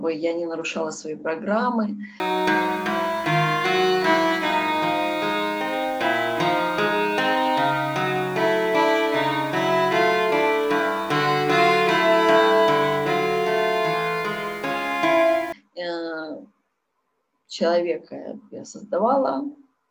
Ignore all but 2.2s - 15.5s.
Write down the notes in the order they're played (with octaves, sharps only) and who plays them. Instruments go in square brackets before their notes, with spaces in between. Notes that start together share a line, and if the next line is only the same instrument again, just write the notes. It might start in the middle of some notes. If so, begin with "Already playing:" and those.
Already playing: [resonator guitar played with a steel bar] F#3 [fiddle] D#4
[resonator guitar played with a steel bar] G#2
[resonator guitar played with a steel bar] G#2 [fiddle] E4
[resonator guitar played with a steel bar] D#3 [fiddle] F4
[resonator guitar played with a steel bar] F#3 [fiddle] F#4
[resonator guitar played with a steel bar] G#2 [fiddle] E4
[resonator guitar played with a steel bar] A#2 [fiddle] D#4
[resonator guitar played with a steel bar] F3
G#3
C4
[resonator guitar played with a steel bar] A#2 [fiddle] E4
[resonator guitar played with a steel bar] F3 [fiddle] D#4
[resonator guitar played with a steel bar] G#3
C4
C#3
F#3
[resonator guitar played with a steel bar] A3 [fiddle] E4
[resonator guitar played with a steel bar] D4 [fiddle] E4
[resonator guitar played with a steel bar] C#3 [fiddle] D#4
[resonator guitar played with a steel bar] F#3 [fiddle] E4
[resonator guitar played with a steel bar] A3 [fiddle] F4
[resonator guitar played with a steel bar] D4 [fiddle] E4
[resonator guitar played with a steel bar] G2 [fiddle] E4
[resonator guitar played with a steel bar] D3 [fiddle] F#4
[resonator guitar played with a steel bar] F#3 [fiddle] F4
[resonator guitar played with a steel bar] A3 [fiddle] E4
[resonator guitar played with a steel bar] G2
D3
[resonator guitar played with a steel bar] F#3 [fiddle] F4
[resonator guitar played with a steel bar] A3
E3
G#3
[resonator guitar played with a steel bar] C#4 [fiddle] F4
[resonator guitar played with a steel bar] E4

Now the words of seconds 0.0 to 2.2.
бы я не нарушала свои программы.